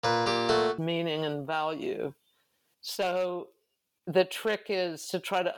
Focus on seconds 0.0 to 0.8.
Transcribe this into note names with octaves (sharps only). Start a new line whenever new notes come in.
A#2 B4
A#2 G4
A3 F#4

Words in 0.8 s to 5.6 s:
meaning and value. So the trick is to try to